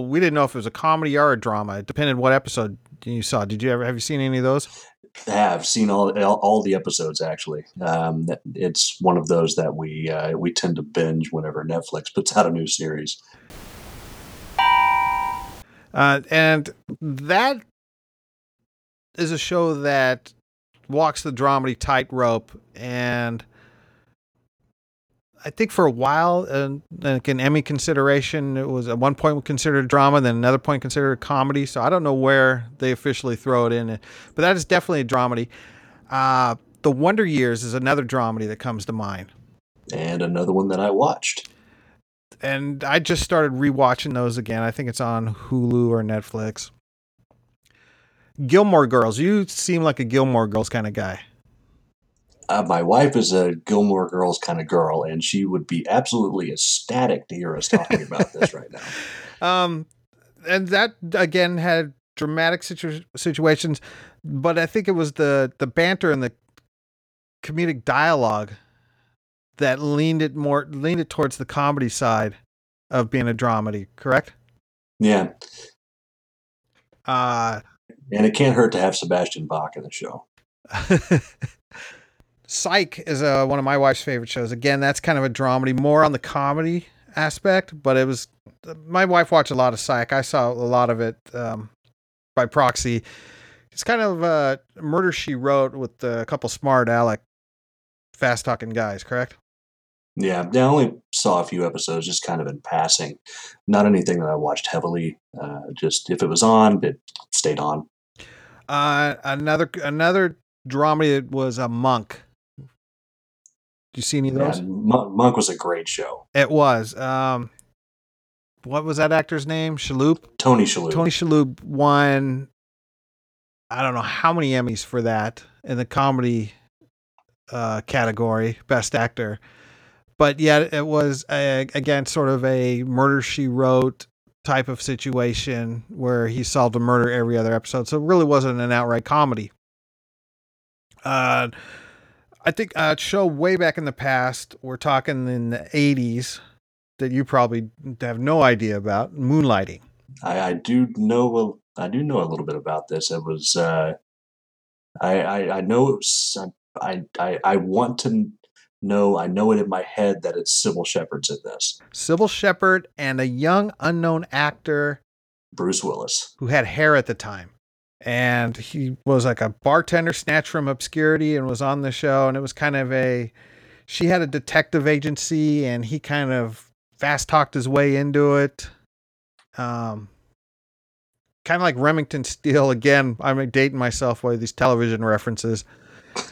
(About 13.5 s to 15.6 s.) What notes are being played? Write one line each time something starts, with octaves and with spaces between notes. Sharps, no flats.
G5 A#5 B5